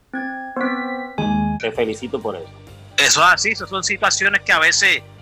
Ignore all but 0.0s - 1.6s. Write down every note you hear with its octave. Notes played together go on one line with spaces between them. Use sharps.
C4 G#6
B3 C4 C5 B6
D#2 G#3 G#5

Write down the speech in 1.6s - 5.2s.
te felicito por eso. Eso es así, esas son situaciones que a veces